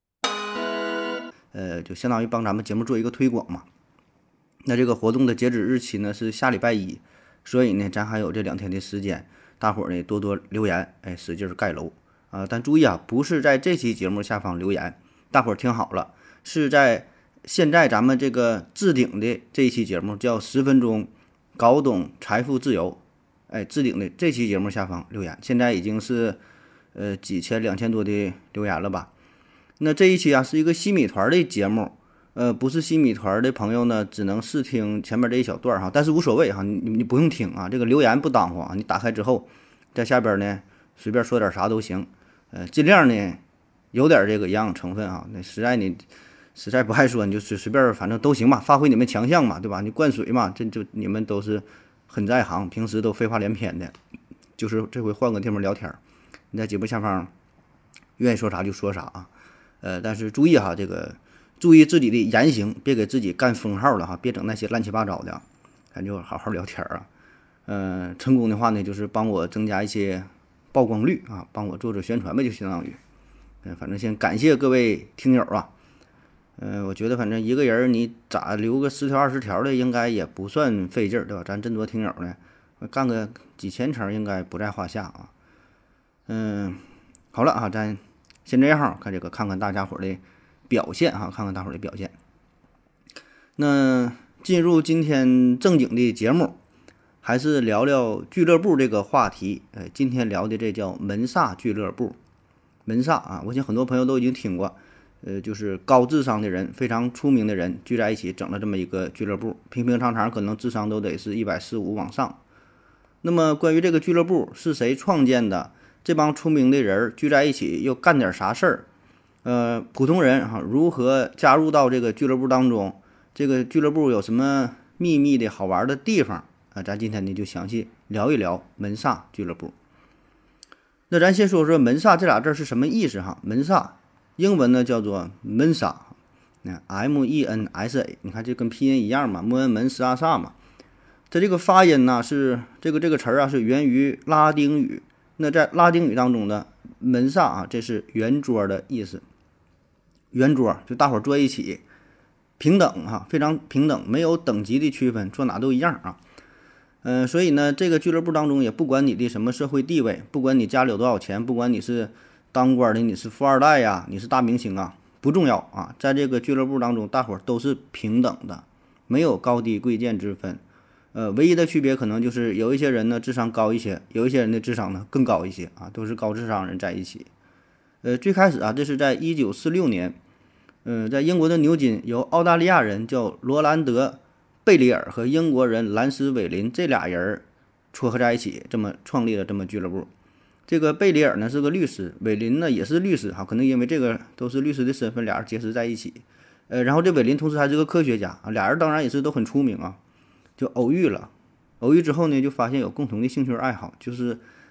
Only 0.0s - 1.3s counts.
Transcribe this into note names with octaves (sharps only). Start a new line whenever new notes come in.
G#3 D#6 F#6
B3 E4 F6